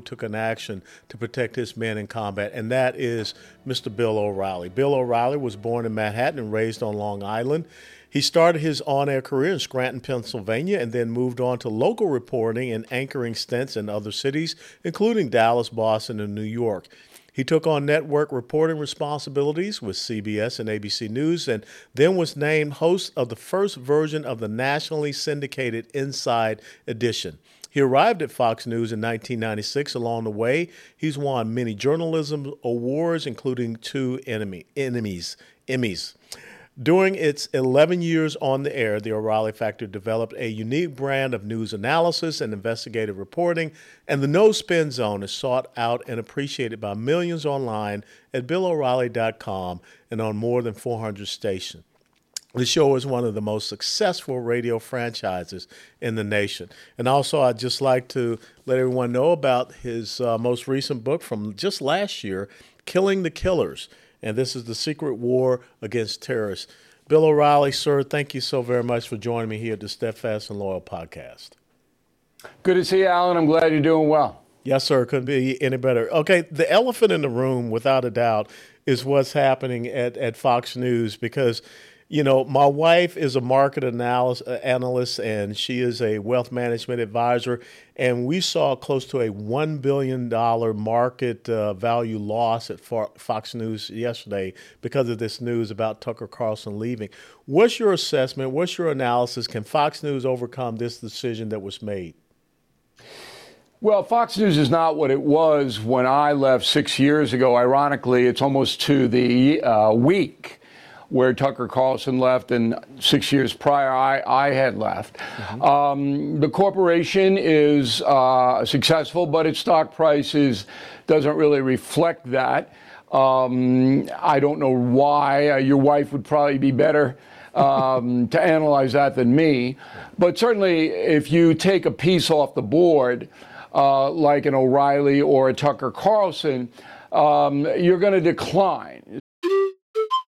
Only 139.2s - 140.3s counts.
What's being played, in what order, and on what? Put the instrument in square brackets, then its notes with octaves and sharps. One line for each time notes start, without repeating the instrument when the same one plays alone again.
[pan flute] F4
G4
A4
C6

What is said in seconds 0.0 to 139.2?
took an action to protect his men in combat, and that is Mr. Bill O'Reilly. Bill O'Reilly was born in Manhattan and raised on Long Island. He started his on air career in Scranton, Pennsylvania, and then moved on to local reporting and anchoring stints in other cities, including Dallas, Boston, and New York. He took on network reporting responsibilities with CBS and ABC News and then was named host of the first version of the nationally syndicated Inside Edition. He arrived at Fox News in 1996. Along the way, he's won many journalism awards, including two enemy, enemies, Emmys. During its 11 years on the air, the O'Reilly Factor developed a unique brand of news analysis and investigative reporting, and the No Spin Zone is sought out and appreciated by millions online at BillO'Reilly.com and on more than 400 stations. The show is one of the most successful radio franchises in the nation. And also, I'd just like to let everyone know about his uh, most recent book from just last year, Killing the Killers and this is the secret war against terrorists. Bill O'Reilly, sir, thank you so very much for joining me here at the Steadfast and Loyal podcast. Good to see you, Allen. I'm glad you're doing well. Yes, sir. Couldn't be any better. Okay, the elephant in the room, without a doubt, is what's happening at, at Fox News because you know, my wife is a market analyst, uh, analyst and she is a wealth management advisor. And we saw close to a $1 billion market uh, value loss at Fox News yesterday because of this news about Tucker Carlson leaving. What's your assessment? What's your analysis? Can Fox News overcome this decision that was made? Well, Fox News is not what it was when I left six years ago. Ironically, it's almost to the uh, week where Tucker Carlson left, and six years prior, I, I had left. Mm-hmm. Um, the corporation is uh, successful, but its stock price is, doesn't really reflect that. Um, I don't know why. Uh, your wife would probably be better um, to analyze that than me. But certainly, if you take a piece off the board, uh, like an O'Reilly or a Tucker Carlson, um, you're going to decline.